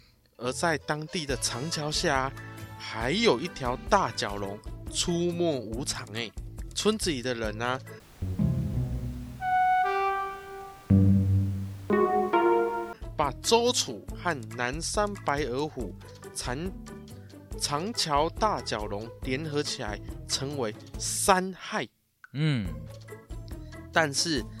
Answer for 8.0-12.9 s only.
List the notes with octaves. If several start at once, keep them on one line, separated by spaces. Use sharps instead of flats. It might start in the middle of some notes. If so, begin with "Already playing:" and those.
F#2
D2 C3 E3 G#3
B1 B2
F#5
G4
G2
G#3 F#4
F4 A#4